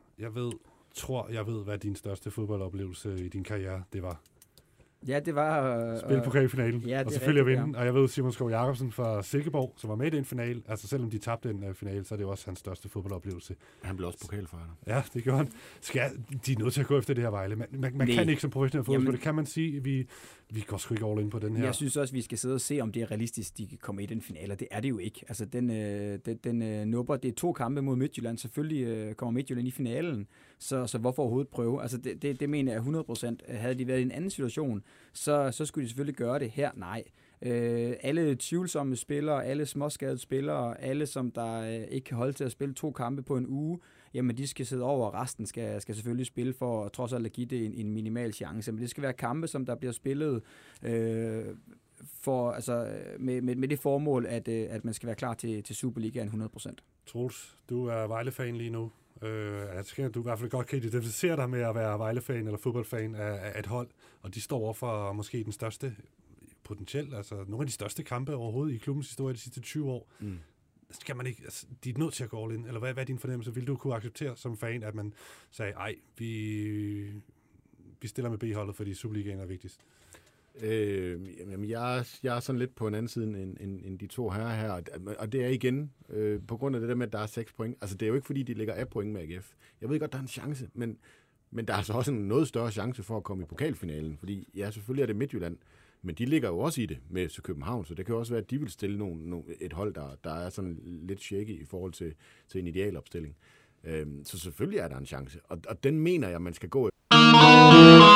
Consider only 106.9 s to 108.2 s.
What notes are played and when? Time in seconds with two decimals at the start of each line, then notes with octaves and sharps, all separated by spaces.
107.12 D#3 A#3
107.34 A#3
107.41 D#3 B3
107.71 E3 A#3
108.00 G#3